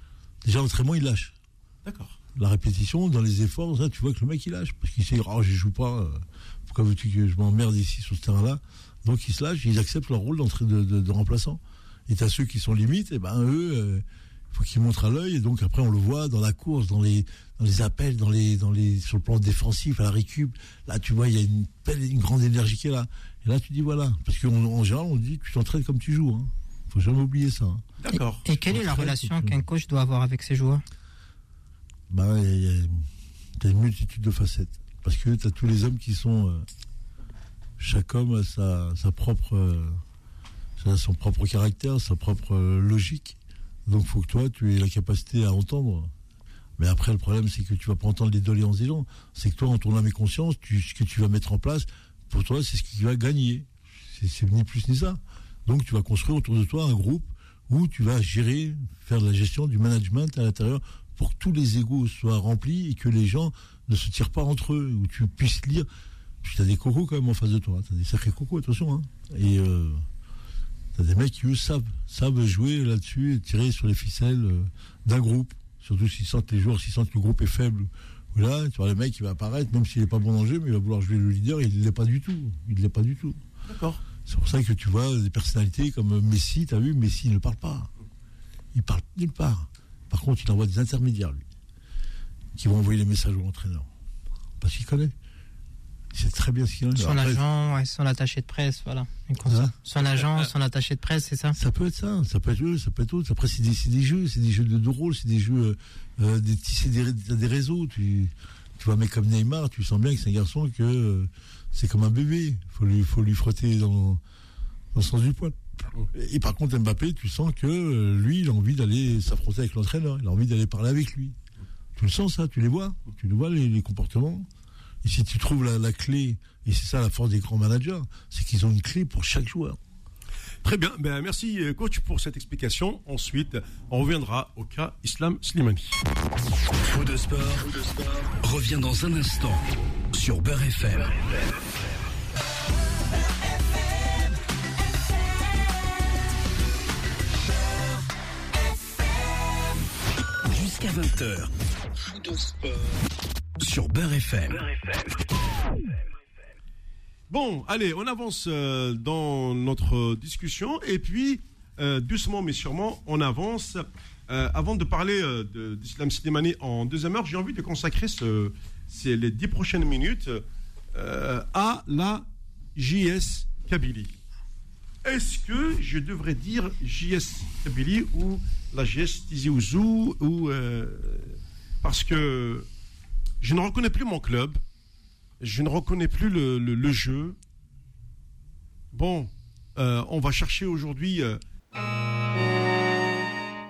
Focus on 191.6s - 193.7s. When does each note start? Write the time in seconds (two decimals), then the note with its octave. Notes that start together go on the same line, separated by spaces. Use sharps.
191.75 A#2 G#3 E6
192.35 F#3 D4 A#5